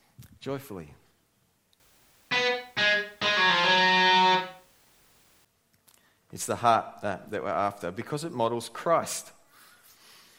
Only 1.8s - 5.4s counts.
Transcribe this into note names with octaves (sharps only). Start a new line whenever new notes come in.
B3
G#3
G#3
F#3
F3
F#3